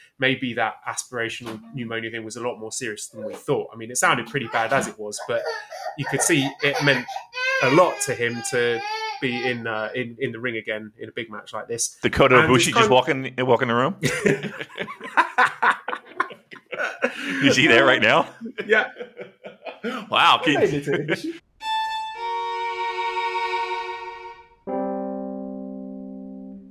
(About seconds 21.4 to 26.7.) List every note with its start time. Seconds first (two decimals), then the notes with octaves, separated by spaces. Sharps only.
21.61 A5
22.15 F#4 A#4
24.67 G3 C4